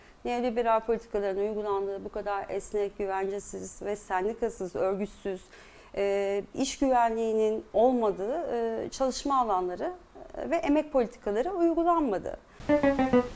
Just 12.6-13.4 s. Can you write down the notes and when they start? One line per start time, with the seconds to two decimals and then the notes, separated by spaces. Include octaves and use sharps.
12.69 D4
12.83 C#4
12.99 C4
13.13 B3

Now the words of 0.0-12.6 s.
neoliberal politikaların uygulandığı bu kadar esnek, güvencesiz ve sendikasız, örgütsüz, e, iş güvenliğinin olmadığı e, çalışma alanları e, ve emek politikaları uygulanmadı.